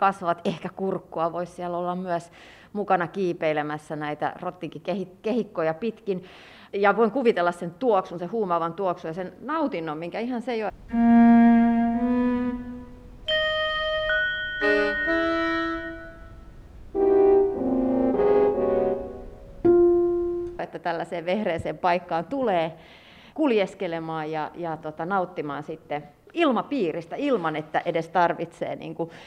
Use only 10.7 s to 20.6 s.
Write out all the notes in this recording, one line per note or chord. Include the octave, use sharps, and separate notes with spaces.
A#3
B3
D#5 A#6 G7
F#6
G#3 D4 A#6
E4
B3 D#4 E4 F#4 G4
F#2 A#2 C4
E2 G#2 C3 F#3 B3 G#4
C#3 G#3 B3 F#4 G4 C#5
F4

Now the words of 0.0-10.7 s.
kasvavat. Ehkä kurkkua voisi siellä olla myös mukana kiipeilemässä näitä rottinkin kehikkoja pitkin. Ja voin kuvitella sen tuoksun, sen huumaavan tuoksun ja sen nautinnon, minkä ihan se jo,